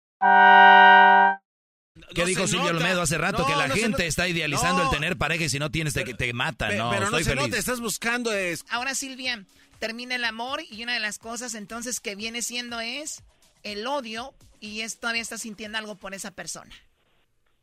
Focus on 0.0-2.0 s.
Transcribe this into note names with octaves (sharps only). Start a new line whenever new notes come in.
G3 F#5 G5 A#5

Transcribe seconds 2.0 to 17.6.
¿Qué dijo Silvio Olmedo hace rato? que la gente está idealizando el tener pareja y si no tienes te, te mata. no, pero no se feliz. estás buscando es... Ahora, Silvia, termina el amor y una de las cosas entonces que viene siendo es el odio y es, todavía estás sintiendo algo por esa persona.